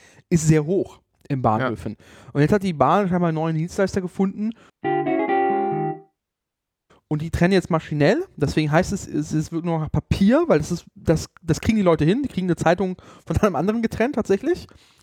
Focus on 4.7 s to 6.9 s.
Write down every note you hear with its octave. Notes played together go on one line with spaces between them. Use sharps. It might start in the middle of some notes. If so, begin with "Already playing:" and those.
D3 F4 G4
C#4 E4 F#4
G#4
C#4 F4 G4
G#3
D#3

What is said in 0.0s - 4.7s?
ist sehr hoch in Bahnhöfen. Und jetzt hat die Bahn scheinbar einen neuen Dienstleister gefunden